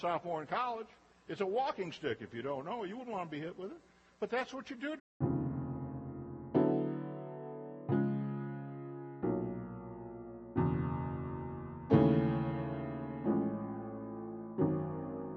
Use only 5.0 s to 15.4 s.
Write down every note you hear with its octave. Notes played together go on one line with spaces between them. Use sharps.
F1 D#2 C#3 F3
D3 F#3 B3 E4 A4
C#3 F3 G#3
B1 A#2 F#3
F#1 E2 B2
D#2 C#3 E3 A3 C#4
A1 A2 F3 G#3 C#4
G#1 F#2 D#3 F#3